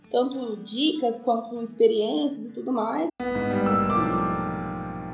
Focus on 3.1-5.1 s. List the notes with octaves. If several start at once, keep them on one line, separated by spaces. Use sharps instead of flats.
B3
G#2
G3
A#3 E6
B1
D6
F3